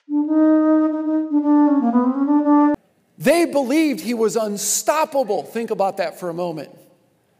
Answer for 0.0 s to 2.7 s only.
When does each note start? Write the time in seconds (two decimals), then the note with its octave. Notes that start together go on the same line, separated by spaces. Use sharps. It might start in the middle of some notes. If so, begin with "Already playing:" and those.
0.09 D4
0.26 D#4
0.92 D#4
1.05 D#4
1.30 D4
1.42 D4
1.67 C#4
1.81 A#3
1.92 B3
2.04 C4
2.15 C#4
2.26 D4
2.43 D4